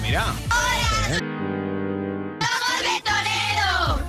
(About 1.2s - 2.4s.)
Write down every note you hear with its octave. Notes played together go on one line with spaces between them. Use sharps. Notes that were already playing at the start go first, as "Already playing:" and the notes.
Already playing: D#3 G#3 B3
G2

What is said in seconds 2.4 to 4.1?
de Toledo!